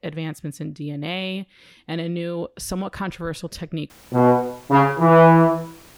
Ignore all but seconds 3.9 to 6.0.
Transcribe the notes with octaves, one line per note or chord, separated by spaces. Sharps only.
B2
C#3
E3